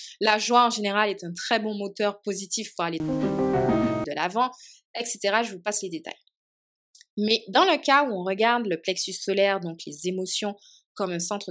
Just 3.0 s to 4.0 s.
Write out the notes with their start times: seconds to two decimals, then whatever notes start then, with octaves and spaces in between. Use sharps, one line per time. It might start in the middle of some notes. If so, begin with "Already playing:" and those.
Already playing: D#3
3.08 C4
3.23 G3
3.38 C4 G4
3.53 C3 F#4
3.68 A2 D#4
3.83 A2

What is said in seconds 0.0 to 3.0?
La joie en général est un très bon moteur positif pour aller